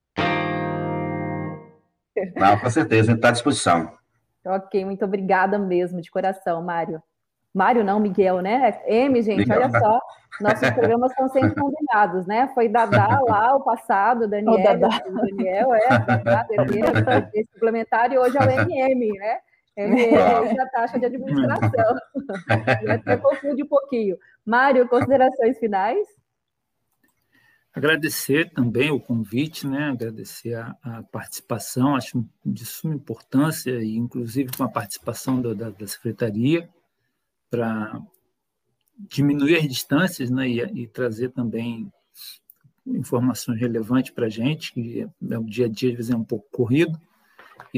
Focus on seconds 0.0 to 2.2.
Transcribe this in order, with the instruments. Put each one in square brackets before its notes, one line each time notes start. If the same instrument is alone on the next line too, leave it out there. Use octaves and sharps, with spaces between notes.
[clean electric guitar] G2 D#3 F3 A#3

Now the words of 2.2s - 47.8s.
Não, com certeza, a gente está à disposição. Ok, muito obrigada mesmo, de coração, Mário. Mário não, Miguel, né? M, gente, Miguel, olha só, nossos programas estão sempre combinados, né? Foi Dadá lá, o passado, Daniel, o Daniel, é, Dadá, esse suplementar, e hoje é o MM, né? ME a taxa de administração. Até confunde um pouquinho. Mário, considerações finais? Agradecer também o convite, né? agradecer a, a, participação, acho de suma importância, e inclusive com a participação do, da, da, Secretaria, para diminuir as distâncias né? e, e trazer também informações relevantes para a gente, que é, o dia a dia às vezes é um pouco corrido, e